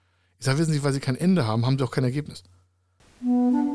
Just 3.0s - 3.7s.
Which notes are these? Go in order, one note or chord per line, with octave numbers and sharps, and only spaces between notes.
B3
D4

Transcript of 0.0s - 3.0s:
Ich sage, wissen Sie, weil Sie kein Ende haben, haben Sie auch kein Ergebnis.